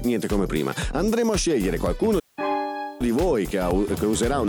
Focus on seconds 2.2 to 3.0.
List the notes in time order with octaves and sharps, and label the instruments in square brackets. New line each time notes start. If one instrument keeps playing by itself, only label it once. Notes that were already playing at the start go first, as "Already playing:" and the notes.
[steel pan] D4 G4 C6 [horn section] G#5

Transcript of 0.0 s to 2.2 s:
niente come prima. Andremo a scegliere qualcuno